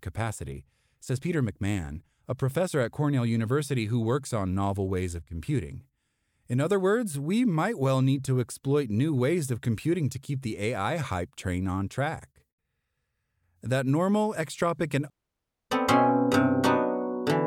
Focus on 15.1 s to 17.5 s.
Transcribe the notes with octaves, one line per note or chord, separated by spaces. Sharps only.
B3 C4 A4 D5
B2 C4 C#4 E5 G#5 C6
G2 C3
F#3 B3 D4 D#4 F#4
D3 E3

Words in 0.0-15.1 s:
capacity, says Peter McMahon, a professor at Cornell University who works on novel ways of computing. In other words, we might well need to exploit new ways of computing to keep the AI hype train on track. That Normal, Extropic, and